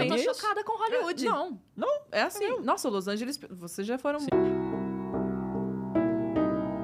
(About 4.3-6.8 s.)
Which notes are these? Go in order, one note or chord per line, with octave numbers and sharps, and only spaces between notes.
C2 E4 F#4
C2
C2
C2
A#2 E4
C2 D#4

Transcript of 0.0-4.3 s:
Gente, eu tô chocada com Hollywood. É, Não, Não? é assim. Nossa, Los Angeles, vocês já foram Sim.